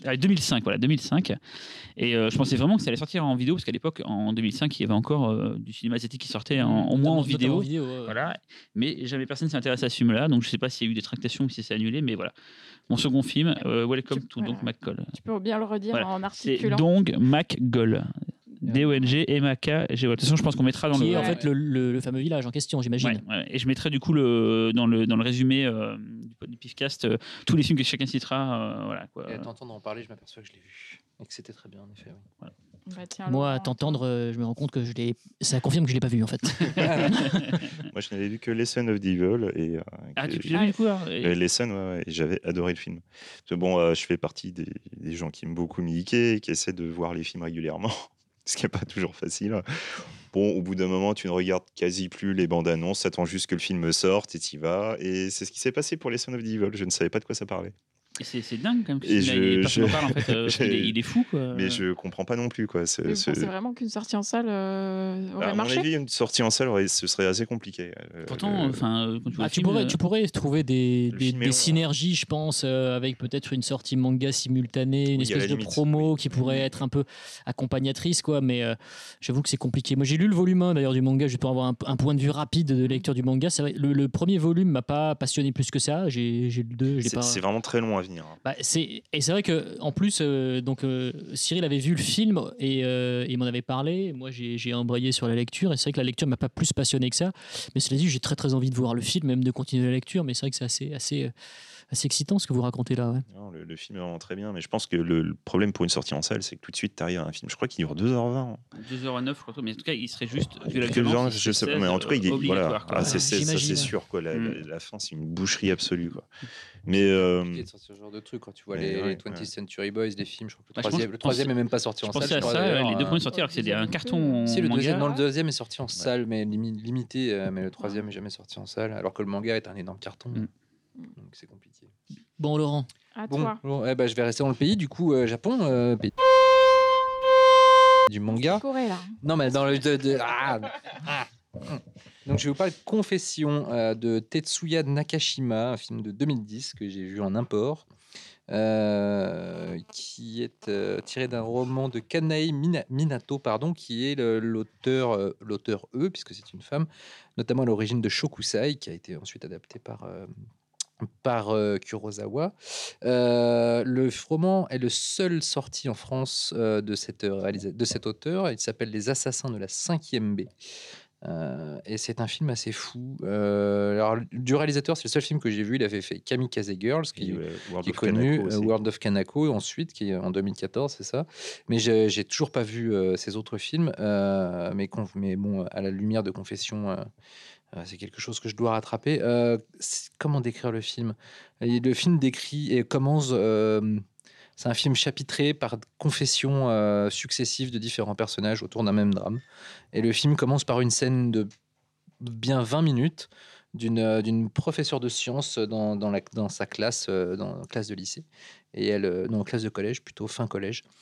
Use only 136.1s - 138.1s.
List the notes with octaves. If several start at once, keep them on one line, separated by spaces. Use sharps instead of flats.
C5
C5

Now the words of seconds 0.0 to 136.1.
Ah, 2005, voilà, 2005. Et euh, je pensais vraiment que ça allait sortir en vidéo parce qu'à l'époque, en 2005, il y avait encore euh, du cinéma asiatique qui sortait en, au moins en vidéo. ouais. Voilà, mais jamais personne s'est intéressé à ce film-là, donc je sais pas s'il y a eu des tractations ou si c'est annulé, mais voilà. Mon second film, euh, Welcome to Voilà. Donk McCall. Tu peux bien le redire Voilà. en C'est articulant. Dong McGoll. D-O-N-G, M-A-K, G. De toute façon, je pense qu'on mettra dans Qui le. est en fait le, le- le fameux village en question, j'imagine. Ouais, ouais. Et je mettrai du coup le, dans, le, dans le résumé euh, du, du Pifcast euh, tous les films que chacun citera. euh, voilà, quoi. Et à t'entendre en parler, je m'aperçois que je l'ai vu. Et que c'était très bien, en effet. oui. Bah, tiens, Moi, à t'entendre, euh, je me rends compte que je l'ai. Ça confirme que je l'ai pas vu en fait. Moi, je n'avais vu que Lesson of the Evil et, euh, Ah, tu, l'as vu du coup alors Et- Euh, Lesson, ouais, ouais, et j'avais adoré le film. Parce que bon, euh, je fais partie des, des gens qui aiment beaucoup Mickey et qui essaient de voir les films régulièrement, ce qui n'est pas toujours facile. Bon, au bout d'un moment, tu ne regardes quasi plus les bandes annonces, t'attends juste que le film sorte et t'y vas. Et c'est ce qui s'est passé pour Lesson of the Evil. Je ne savais pas de quoi ça parlait. C'est c'est dingue quand même. Et parce qu'il a- je- personne je- n'en parle en fait. euh, il est fou quoi. Mais je comprends pas non plus, quoi. C'est- vraiment qu'une sortie en salle euh, aurait à mon marché avis, une sortie en salle, aurait- ce serait assez compliqué. Pourtant, euh, enfin, quand tu Ah, pourrais, euh, tu pourrais trouver des, long, synergies, je pense, euh, avec peut-être une sortie manga simultanée, une Oui, espèce de limite, promo oui. qui pourrait être un peu accompagnatrice, quoi. Mais euh, j'avoue que c'est compliqué. Moi, j'ai lu le volume 1 d'ailleurs du manga, juste pour avoir un, un point de vue rapide de lecture du manga. Vrai, le, le premier volume m'a pas passionné plus que ça. J'ai j'ai lu le 2, j'ai C'est pas. c'est vraiment très long hein. Bah, c'est et c'est vrai que en plus euh, donc euh, Cyril avait vu le film et euh, il m'en avait parlé. Moi j'ai embrayé sur la lecture et c'est vrai que la lecture m'a pas plus passionné que ça. Mais cela dit j'ai très très envie de voir le film, même de continuer la lecture. Mais c'est vrai que c'est assez assez euh, assez excitant ce que vous racontez là. ouais. Non, le, le film est vraiment très bien, mais je pense que le, le problème pour une sortie en salle, c'est que tout de suite, tu arrives à un film. Je crois qu'il dure 2h20. 2h09, je crois, mais en tout cas, il serait juste. vu la violence, je sais pas, 16, mais en tout cas, il est. obligatoire, Voilà. Ah, c'est, sûr, quoi. La, Mm. la- la fin, c'est une boucherie absolue, quoi. Mais. euh, de sortir ce genre de truc quand tu vois les, ouais, les 20th ouais. Century Boys, les films. Je crois que le Bah, je troisième, pense- le troisième je est même pas sorti Je en salle. pensais à je ça, les deux premiers sortis, alors que c'est des- un carton. Si le manga. deuxième, non, le deuxième est sorti en salle, mais limi- limité, euh, mais le troisième est jamais sorti en salle, alors que le manga est un énorme carton. Donc c'est compliqué. Bon Laurent, À Bon, toi. bon, eh ben, je vais rester dans le pays, du coup, euh, Japon, euh, pays